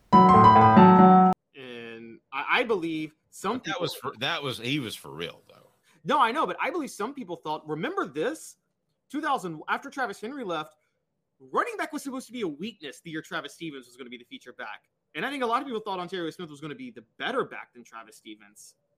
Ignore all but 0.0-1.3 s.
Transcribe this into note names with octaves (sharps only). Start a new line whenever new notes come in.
F#3 B5
C6
A2
B5
A2
B5
F#3 A5
F#3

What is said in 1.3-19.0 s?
and I, I believe some That was for that was he was for real though. No, I know, but I believe some people thought. Remember this, 2000 after Travis Henry left, running back was supposed to be a weakness the year Travis Stephens was going to be the feature back, and I think a lot of people thought Onterrio Smith was going to be the better back than Travis Stephens.